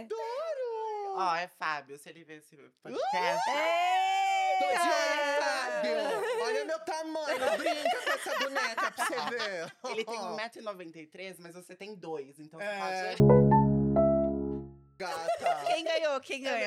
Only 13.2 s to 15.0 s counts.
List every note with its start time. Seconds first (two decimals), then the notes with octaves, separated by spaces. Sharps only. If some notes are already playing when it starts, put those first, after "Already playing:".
Already playing: C#2 C#3 G#3
13.29 B4
13.51 A5
13.96 E5